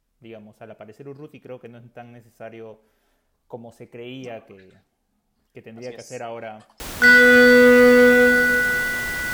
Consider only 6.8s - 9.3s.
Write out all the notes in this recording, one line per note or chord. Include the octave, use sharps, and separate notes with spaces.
B3 F#6 B6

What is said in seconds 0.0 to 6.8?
digamos, al aparecer Urruti creo que no es tan necesario como se creía que, tendría que hacer ahora,